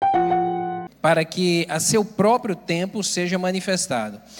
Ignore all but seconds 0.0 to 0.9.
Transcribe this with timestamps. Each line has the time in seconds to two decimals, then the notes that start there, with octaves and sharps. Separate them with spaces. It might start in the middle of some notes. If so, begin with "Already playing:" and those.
0.02 G5
0.14 F3 F#5
0.30 F#5